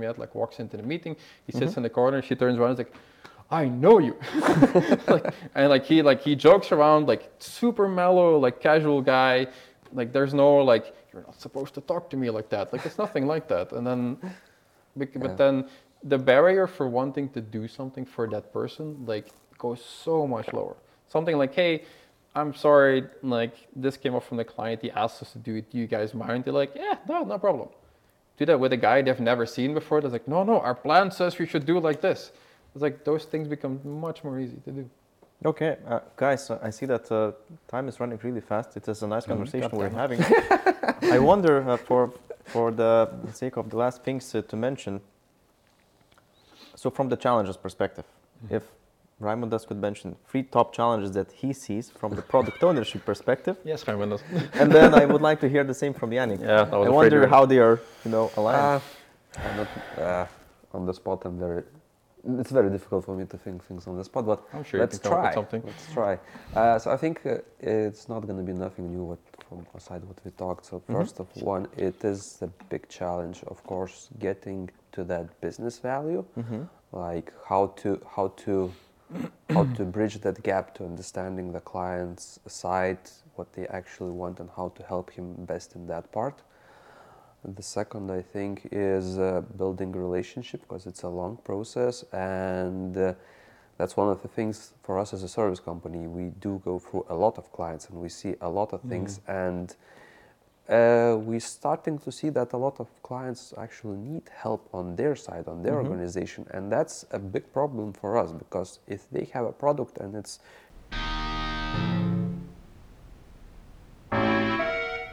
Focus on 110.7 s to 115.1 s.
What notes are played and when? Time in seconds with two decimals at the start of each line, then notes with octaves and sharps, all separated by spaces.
110.92 D1 D#2 D#4
111.74 A2 C#3 F3 A4
114.12 A1 C4 E4 F#4
114.59 A#4 E5 F#5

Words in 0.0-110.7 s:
yet like walks into the meeting. He sits Mhm. in the corner. She turns around. and is like, "I know you." like, and like he like he jokes around like super mellow, like casual guy. Like there's no like you're not supposed to talk to me like that. Like it's nothing like that. And then, bec- Yeah. but then the barrier for wanting to do something for that person like goes so much lower. Something like, hey, I'm sorry, like this came up from the client. He asked us to do it. Do you guys mind? They're like, yeah, no, no problem. do that with a guy they've never seen before. That's like, no, no, our plan says we should do it like this. It's like those things become much more easy to do. Okay, uh, guys, uh, I see that uh, time is running really fast. It is a nice conversation we're having. I wonder, uh, for for the sake of the last things uh, to mention. So, from the challenges perspective, if Raimondas could mention three top challenges that he sees from the product ownership perspective, Yes, fine windows. and then I would like to hear the same from Yannick. Yeah, I was I wonder how they are, you know, aligned. Uh, not, uh, on the spot, I'm very. It's very difficult for me to think things on the spot, but I'm sure let's can come up try. with something. Let's try. Uh, so I think uh, it's not going to be nothing new what, from aside what we talked. So 1st of one, it is a big challenge, of course, getting to that business value, like how to how to how to bridge that gap to understanding the client's side, what they actually want, and how to help him best in that part. And the second, I think, is uh, building a relationship because it's a long process, and uh, that's one of the things for us as a service company. We do go through a lot of clients, and we see a lot of things, and uh, we're starting to see that a lot of clients actually need help on their side, on their organization, and that's a big problem for us because if they have a product and it's